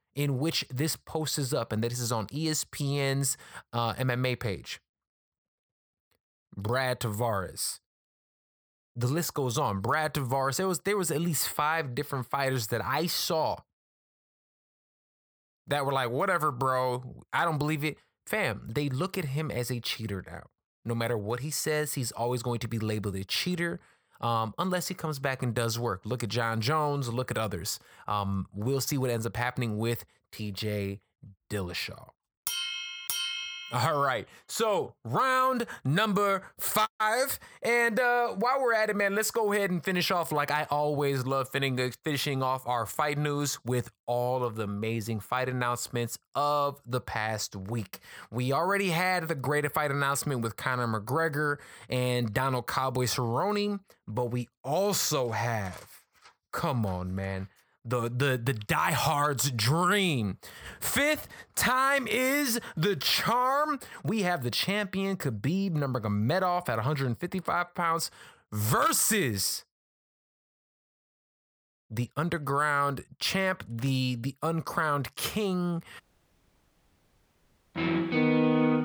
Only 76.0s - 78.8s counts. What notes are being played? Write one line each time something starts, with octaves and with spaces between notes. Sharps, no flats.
F2 E3 F#3
D#3 B3